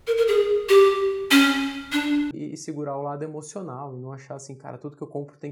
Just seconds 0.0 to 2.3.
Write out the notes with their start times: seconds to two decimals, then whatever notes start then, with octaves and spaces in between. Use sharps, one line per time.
0.07 A#4
0.18 A#4
0.28 G#4
0.69 G4
1.31 C#4
1.92 D4